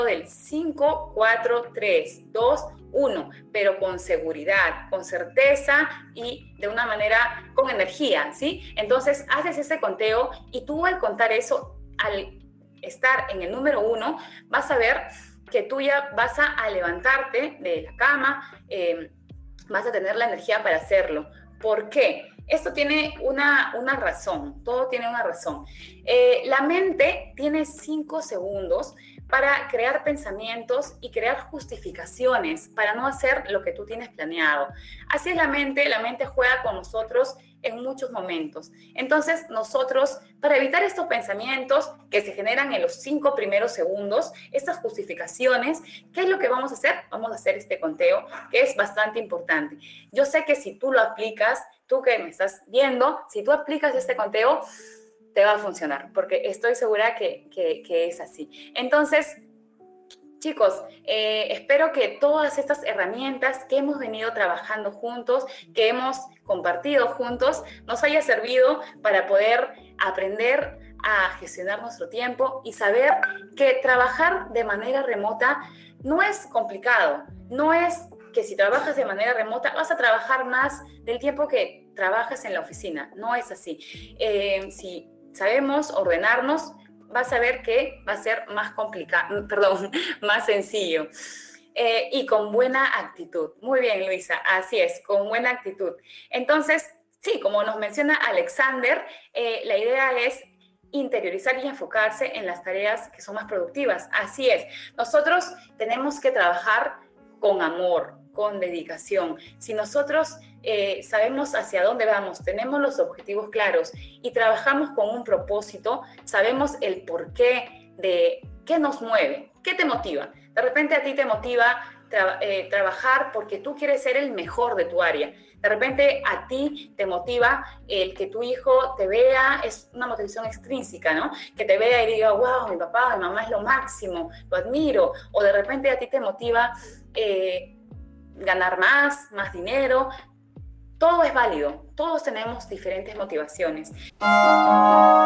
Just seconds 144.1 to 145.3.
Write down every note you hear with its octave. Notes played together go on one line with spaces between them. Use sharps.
G#3 F5
D#4 F#4
G#3 C#5
D#4 F#4